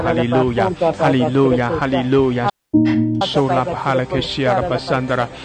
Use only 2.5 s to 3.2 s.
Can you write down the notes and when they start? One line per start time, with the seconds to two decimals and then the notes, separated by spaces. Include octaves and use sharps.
2.73 A#2 D#4
2.94 A#2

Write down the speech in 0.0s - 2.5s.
哈利路亚，哈利路亚，哈利路亚。